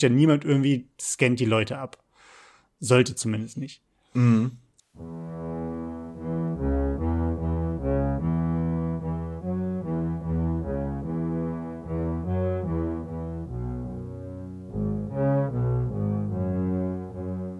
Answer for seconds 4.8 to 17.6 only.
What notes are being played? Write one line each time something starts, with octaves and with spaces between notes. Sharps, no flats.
E2 E3
E2 E3
C#2 C#3
E2 E3
E2 E3
C#2 C#3
E2 E3
E2 E3
F#2 F#3
E2 E3
E2 E3
C#2 C#3
E2 E3
E2 E3
F#2 F#3
E2 E3
E2 E3
B1 B2
F#2
G#1 G#2
C#2 C#3
B1 B2
G#1 G#2
F#2
F#2